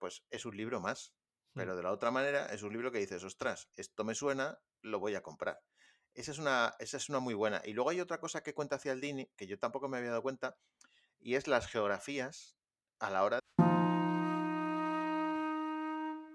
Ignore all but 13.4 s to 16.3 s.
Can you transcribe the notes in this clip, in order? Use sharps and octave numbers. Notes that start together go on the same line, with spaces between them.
F3 D#4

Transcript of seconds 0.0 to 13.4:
pues es un libro más. Hmm. Pero de la otra manera es un libro que dices, ostras, esto me suena, lo voy a comprar. Esa es una, esa es una muy buena. Y luego hay otra cosa que cuenta Cialdini, que yo tampoco me había dado cuenta, y es las geografías a la hora